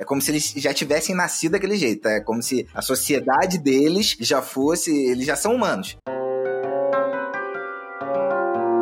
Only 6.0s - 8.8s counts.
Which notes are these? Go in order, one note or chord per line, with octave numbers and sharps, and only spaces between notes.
C3
F#5
C#3
C4
B4
G4
F5
C#3
G3
F4
A#2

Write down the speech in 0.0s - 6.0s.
É como se eles já tivessem nascido daquele jeito. É como se a sociedade deles já fosse. Eles já são humanos.